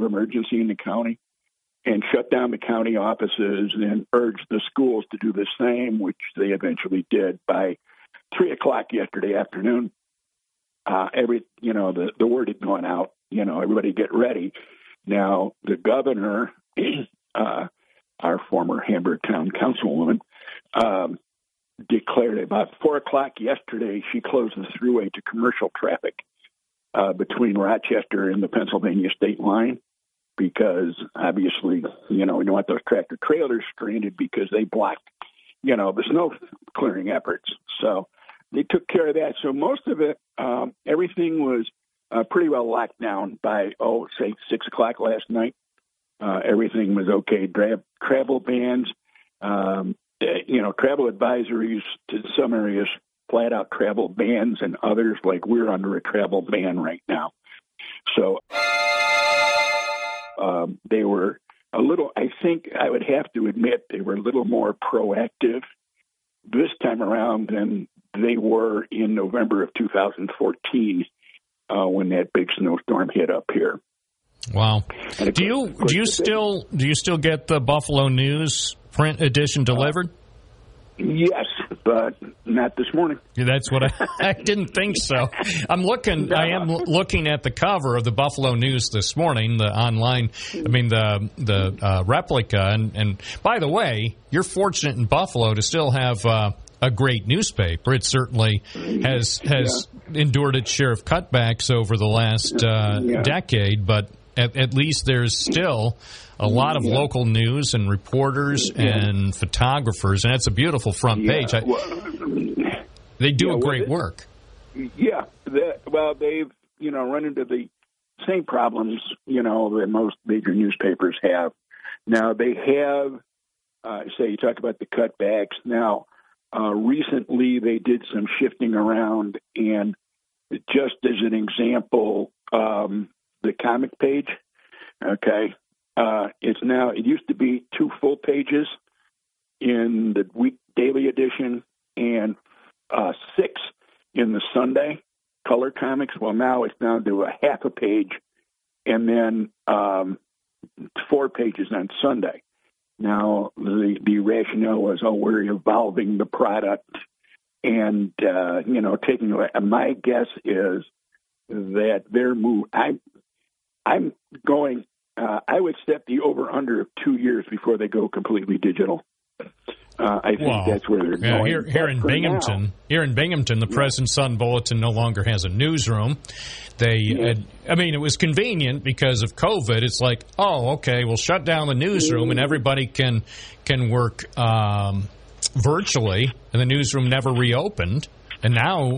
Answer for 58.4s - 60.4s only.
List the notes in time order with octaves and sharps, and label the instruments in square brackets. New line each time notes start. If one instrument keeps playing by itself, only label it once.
[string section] D5 F5 A5 D#6 C7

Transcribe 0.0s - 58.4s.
emergency in the county, and shut down the county offices and urged the schools to do the same, which they eventually did by three o'clock yesterday afternoon. Uh, every you know the the word had gone out. You know everybody get ready. Now the governor, uh, our former Hamburg Town councilwoman, um, declared about four o'clock yesterday she closed the Thruway to commercial traffic uh, between Rochester and the Pennsylvania state line because obviously you know we don't want those tractor trailers stranded because they blocked you know the snow clearing efforts. So they took care of that. So most of it, um, everything was uh, pretty well locked down by oh say six o'clock last night. Uh, everything was okay. Dra- travel bans, um, eh, you know, travel advisories to some areas, flat out travel bans, and others like we're under a travel ban right now. So